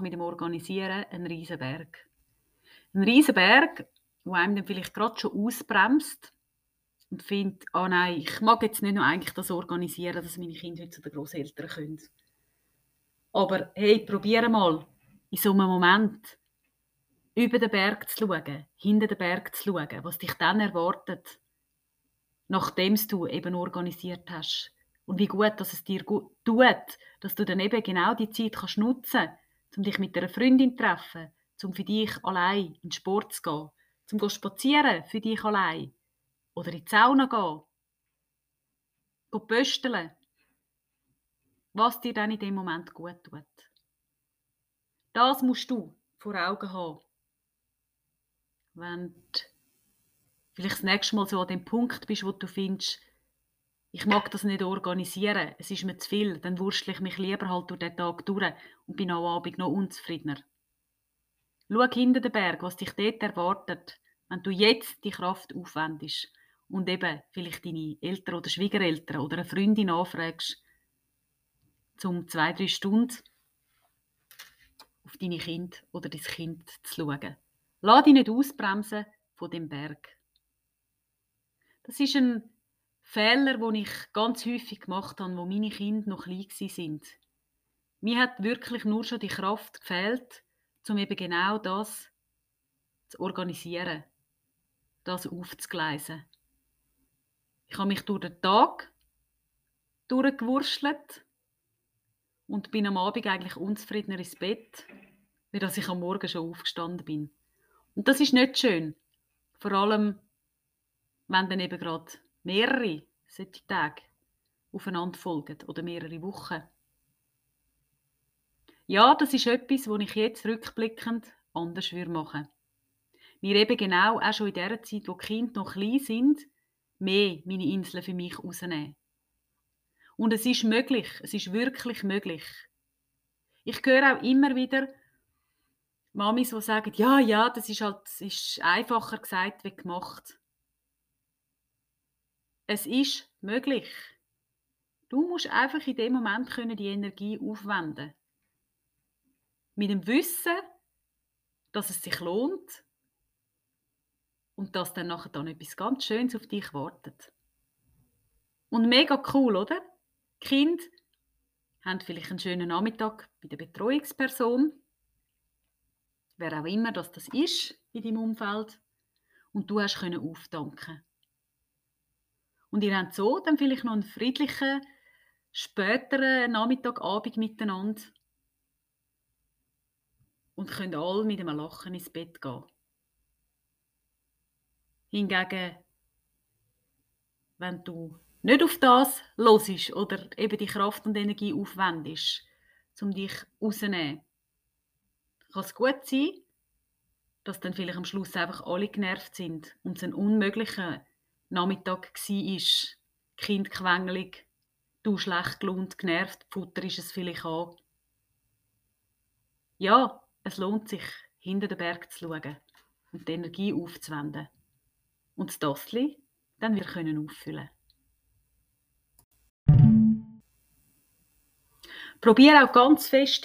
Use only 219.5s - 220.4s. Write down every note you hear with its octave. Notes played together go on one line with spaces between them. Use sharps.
D3
A#2
D3
A3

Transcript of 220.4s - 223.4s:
Probiere auch ganz fest